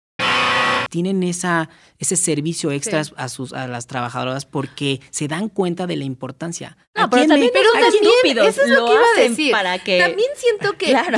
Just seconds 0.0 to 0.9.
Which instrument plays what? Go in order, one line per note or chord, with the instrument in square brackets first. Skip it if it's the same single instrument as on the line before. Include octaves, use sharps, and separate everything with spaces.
[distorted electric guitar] B2 C#4 [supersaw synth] C5 A5 E6